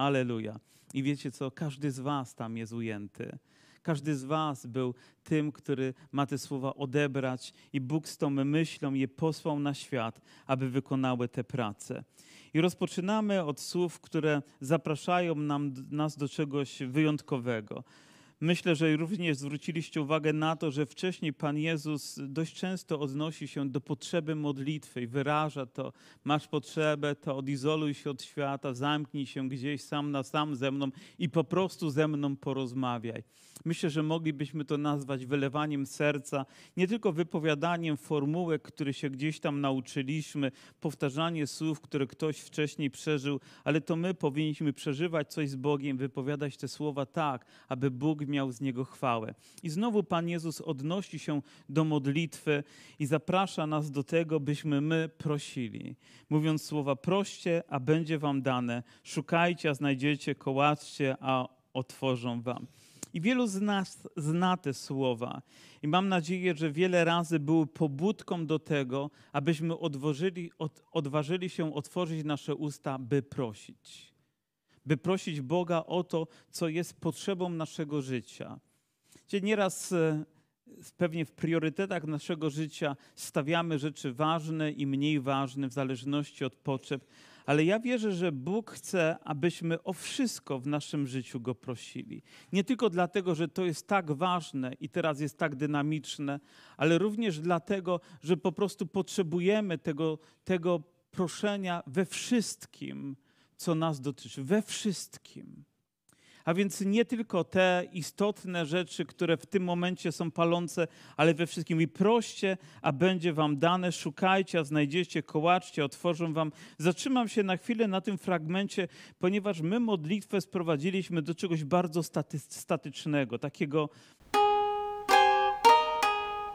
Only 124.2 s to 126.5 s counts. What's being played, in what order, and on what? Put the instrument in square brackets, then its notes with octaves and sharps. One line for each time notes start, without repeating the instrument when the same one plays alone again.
[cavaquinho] G#4
G4 C5 G#5
A#4 D#5
G#4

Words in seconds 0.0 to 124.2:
Aleluja. I wiecie co? Każdy z was tam jest ujęty. Każdy z Was był tym, który ma te słowa odebrać, i Bóg z tą myślą je posłał na świat, aby wykonały tę pracę. I rozpoczynamy od słów, które zapraszają nam, nas do czegoś wyjątkowego. Myślę, że również zwróciliście uwagę na to, że wcześniej Pan Jezus dość często odnosi się do potrzeby modlitwy i wyraża to. Masz potrzebę, to odizoluj się od świata, zamknij się gdzieś sam na sam ze mną i po prostu ze mną porozmawiaj. Myślę, że moglibyśmy to nazwać wylewaniem serca, nie tylko wypowiadaniem formułek, które się gdzieś tam nauczyliśmy, powtarzanie słów, które ktoś wcześniej przeżył, ale to my powinniśmy przeżywać coś z Bogiem, wypowiadać te słowa tak, aby Bóg miał z niego chwałę. I znowu Pan Jezus odnosi się do modlitwy i zaprasza nas do tego, byśmy my prosili. Mówiąc słowa proście, a będzie wam dane. Szukajcie, a znajdziecie, kołaczcie, a otworzą wam. I wielu z nas zna te słowa. I mam nadzieję, że wiele razy były pobudką do tego, abyśmy odważyli, od, odważyli się otworzyć nasze usta, by prosić. By prosić Boga o to, co jest potrzebą naszego życia. Gdzie nieraz e, pewnie w priorytetach naszego życia stawiamy rzeczy ważne i mniej ważne w zależności od potrzeb, ale ja wierzę, że Bóg chce, abyśmy o wszystko w naszym życiu Go prosili. Nie tylko dlatego, że to jest tak ważne i teraz jest tak dynamiczne, ale również dlatego, że po prostu potrzebujemy tego, tego proszenia we wszystkim, co nas dotyczy. We wszystkim. A więc nie tylko te istotne rzeczy, które w tym momencie są palące, ale we wszystkim. I proście, a będzie wam dane, szukajcie, a znajdziecie, kołaczcie, otworzą wam. Zatrzymam się na chwilę na tym fragmencie, ponieważ my modlitwę sprowadziliśmy do czegoś bardzo staty statycznego, takiego